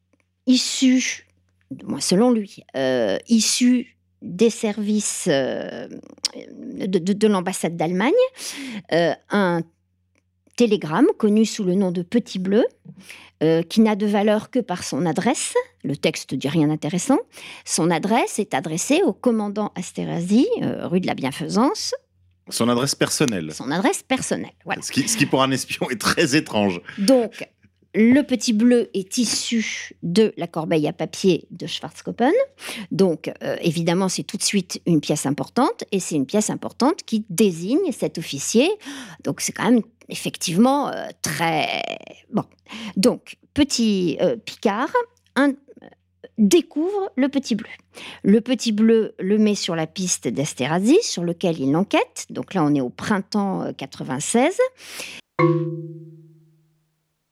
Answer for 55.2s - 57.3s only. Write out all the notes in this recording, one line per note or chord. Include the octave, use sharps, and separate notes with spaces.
D#3 E4 F4